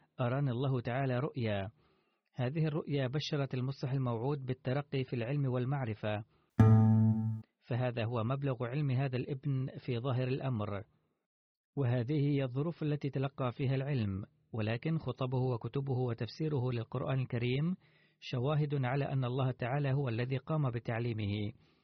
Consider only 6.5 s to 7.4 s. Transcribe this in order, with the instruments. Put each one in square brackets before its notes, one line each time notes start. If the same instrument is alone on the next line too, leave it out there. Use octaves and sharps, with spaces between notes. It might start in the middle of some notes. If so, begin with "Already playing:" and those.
[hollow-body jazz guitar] A2